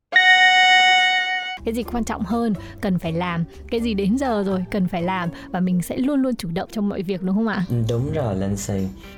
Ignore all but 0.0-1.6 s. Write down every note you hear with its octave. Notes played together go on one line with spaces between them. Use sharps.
F#5 A#6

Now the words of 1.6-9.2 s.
cái gì quan trọng hơn cần phải làm cái gì đến giờ rồi cần phải làm và mình sẽ luôn luôn chủ động trong mọi việc đúng không ạ? Ừ, đúng rồi linh si